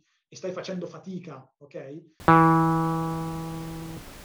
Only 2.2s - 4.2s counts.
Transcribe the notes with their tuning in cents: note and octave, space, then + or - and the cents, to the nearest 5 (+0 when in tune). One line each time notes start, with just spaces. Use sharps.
E3 -20